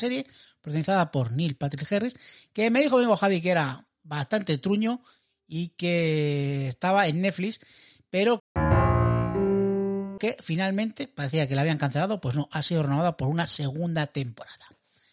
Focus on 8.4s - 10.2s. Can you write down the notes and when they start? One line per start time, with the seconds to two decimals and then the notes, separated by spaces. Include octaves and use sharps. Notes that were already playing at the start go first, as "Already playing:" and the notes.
8.56 D#2
8.71 A#1
9.35 G3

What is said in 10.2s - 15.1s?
que finalmente parecía que la habían cancelado, pues no, ha sido renovada por una segunda temporada.